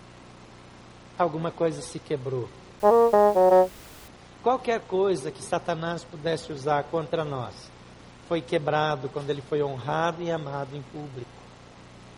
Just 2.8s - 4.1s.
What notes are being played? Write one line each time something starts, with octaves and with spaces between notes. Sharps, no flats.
G#3
A#3
G#3
F#3
F#3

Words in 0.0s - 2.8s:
alguma coisa se quebrou.